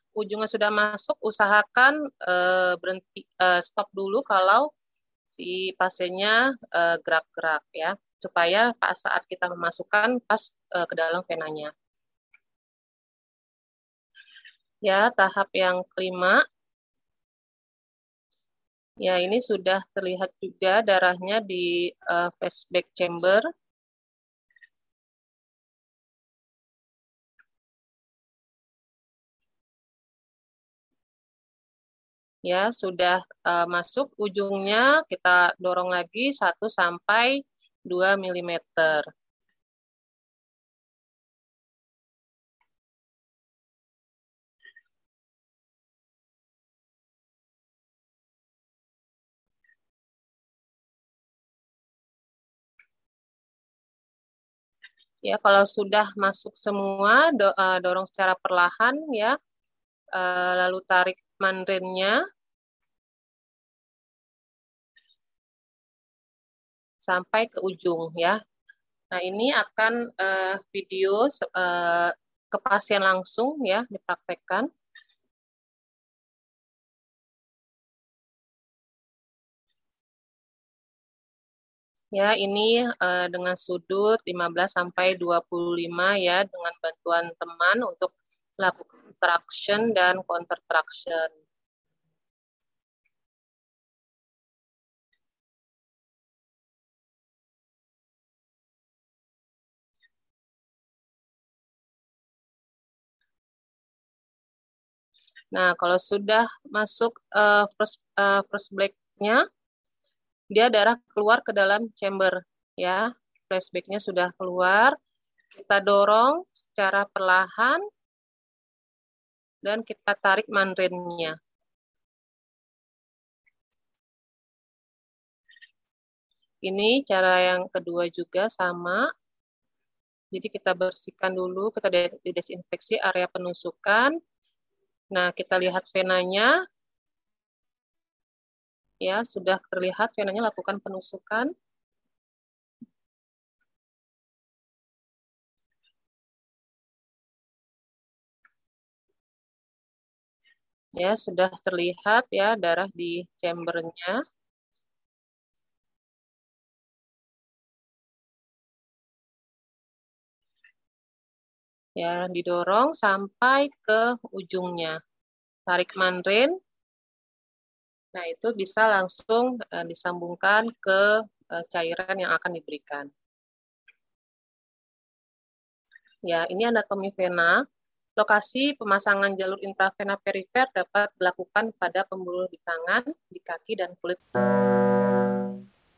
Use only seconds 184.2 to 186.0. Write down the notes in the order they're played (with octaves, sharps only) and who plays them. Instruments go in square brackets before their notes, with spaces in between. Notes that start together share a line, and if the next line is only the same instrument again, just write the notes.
[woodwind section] B2 G3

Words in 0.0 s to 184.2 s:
ujungnya sudah masuk, usahakan uh, berhenti uh, stop dulu kalau si pasiennya gerak gerak-gerak ya, supaya pas saat kita memasukkan pas uh, ke dalam venanya. Ya, tahap yang kelima. Ya, ini sudah terlihat juga darahnya di uh, back chamber. Ya, sudah uh, masuk ujungnya, kita dorong lagi 1 sampai 2 mm. Ya, kalau sudah masuk semua, do, uh, dorong secara perlahan ya, uh, lalu tarik mandarinnya. Sampai ke ujung ya. Nah, ini akan uh, video uh, kepastian langsung ya, dipraktekkan. Ya, ini uh, dengan sudut 15 sampai 25 ya dengan bantuan teman untuk melakukan traction dan counter traction. Nah, kalau sudah masuk uh, first uh, first black-nya, dia darah keluar ke dalam chamber ya. Flashbacknya sudah keluar. Kita dorong secara perlahan dan kita tarik mandrennya ini cara yang kedua juga sama. Jadi kita bersihkan dulu kita desinfeksi area penusukan. Nah kita lihat venanya ya sudah terlihat venanya lakukan penusukan. Ya, sudah terlihat ya darah di chambernya. Ya, didorong sampai ke ujungnya. Tarik mandarin, Nah, itu bisa langsung uh, disambungkan ke uh, cairan yang akan diberikan. Ya, ini anatomi vena. Lokasi pemasangan jalur intravena perifer dapat dilakukan pada pembuluh di tangan, di kaki, dan kulit